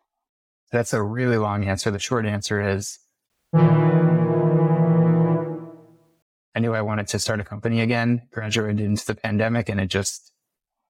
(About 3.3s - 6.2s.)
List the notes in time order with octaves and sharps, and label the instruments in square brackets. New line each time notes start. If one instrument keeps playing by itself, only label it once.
[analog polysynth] A#2 D#3 E3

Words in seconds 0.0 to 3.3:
that's a really long answer. The short answer is